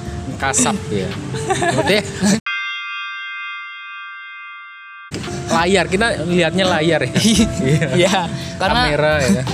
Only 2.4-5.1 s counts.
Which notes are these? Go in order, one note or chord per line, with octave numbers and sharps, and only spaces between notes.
D6 F6 G6 C7 D#7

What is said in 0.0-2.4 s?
kasap ya. Maksudnya